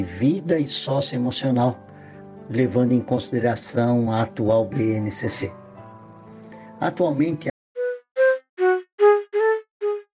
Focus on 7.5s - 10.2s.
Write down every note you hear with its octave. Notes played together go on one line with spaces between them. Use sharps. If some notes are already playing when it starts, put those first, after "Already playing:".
B4
C5
F#4
G#4
G#4
A4
G#4